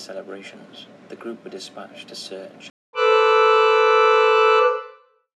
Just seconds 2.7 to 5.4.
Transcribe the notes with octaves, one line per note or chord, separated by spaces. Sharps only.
A4 B4 C5 D6 E6 F#6